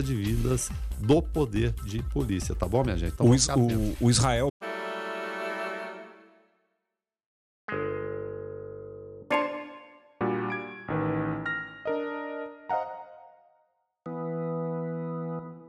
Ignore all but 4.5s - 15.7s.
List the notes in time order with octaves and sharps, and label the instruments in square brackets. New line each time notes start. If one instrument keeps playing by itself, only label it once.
[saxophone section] F#3 G3 A3 A#3 E4
[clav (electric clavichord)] G1 G#3
[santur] D4 C5 A5 [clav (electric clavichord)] F4 C#5
[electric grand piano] A#2 G3 D4 F#4
G#6 D7
A1 D#3 B4
F6 A#6
D4 A#4 D#5
C5 D#5 F5 F#5 A#5
[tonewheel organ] E3 B3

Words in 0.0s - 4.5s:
advindas do poder de polícia, tá bom, minha gente? Então, o, o, o, Israel